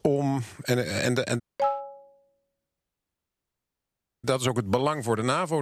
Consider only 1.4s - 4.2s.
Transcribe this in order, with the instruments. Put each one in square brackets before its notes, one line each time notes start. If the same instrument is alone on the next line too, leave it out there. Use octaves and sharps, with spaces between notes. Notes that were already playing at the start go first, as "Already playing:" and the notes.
[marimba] C#5 G#5 E6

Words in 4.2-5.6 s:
dat is ook het belang voor de NAVO,